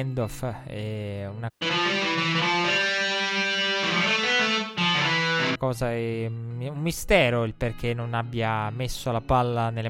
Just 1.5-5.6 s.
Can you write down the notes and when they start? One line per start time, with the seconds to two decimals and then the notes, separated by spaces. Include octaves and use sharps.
1.62 E3
1.70 F3
1.85 G3
2.02 E3
2.18 E3
2.35 E3
2.42 F3
2.64 G3
3.83 E3
3.91 F3
3.99 G3
4.07 A3
4.23 B3
4.39 A3
4.78 F3
4.94 D3
5.02 E3
5.39 C3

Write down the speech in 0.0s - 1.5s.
handoff, è una